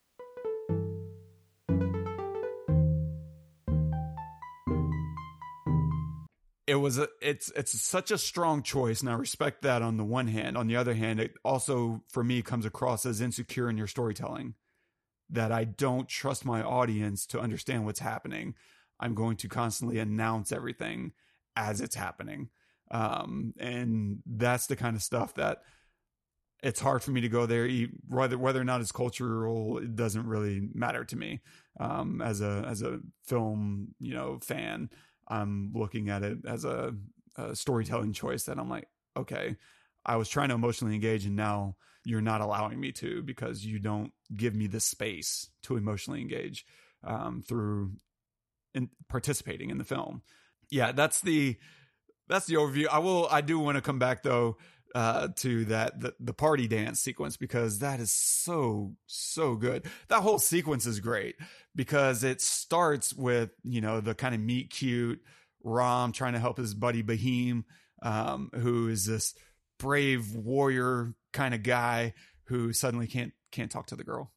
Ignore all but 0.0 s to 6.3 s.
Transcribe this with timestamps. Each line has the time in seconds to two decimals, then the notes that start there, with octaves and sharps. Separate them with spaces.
0.19 B4
0.37 B4
0.45 A4
0.69 G2 E3 A4
1.69 F#2 E3 B4
1.81 B4
1.94 A4
2.06 A4
2.18 G4
2.35 A4
2.43 B4
2.68 E2 D#3 C5
3.68 D#2 D#3 C5
3.93 G5
4.17 A5
4.42 B5
4.67 E2 C3 D#3 C6
4.92 B5
5.17 C6
5.42 B5
5.66 E2 C3 D#3 B5
5.91 C6